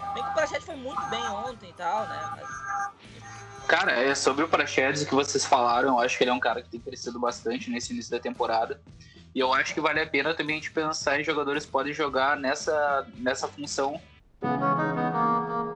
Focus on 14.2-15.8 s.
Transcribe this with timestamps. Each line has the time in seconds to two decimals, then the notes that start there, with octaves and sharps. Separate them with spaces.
14.42 C#3 E3 G#3 B3
14.60 C#4
14.78 D#4
14.96 B3
15.13 A#3
15.49 A#3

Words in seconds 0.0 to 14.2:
Bem que o Prachete foi muito bem ontem e tal, né? Mas, Cara, é sobre o Praxedes que vocês falaram, eu acho que ele é um cara que tem crescido bastante nesse início da temporada. E eu acho que vale a pena também a gente pensar em jogadores que podem jogar nessa, nessa função